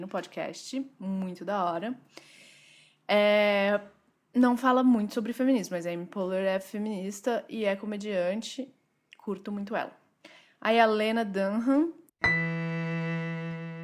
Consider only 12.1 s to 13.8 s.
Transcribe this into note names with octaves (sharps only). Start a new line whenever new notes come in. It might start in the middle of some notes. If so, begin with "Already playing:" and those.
E3 B6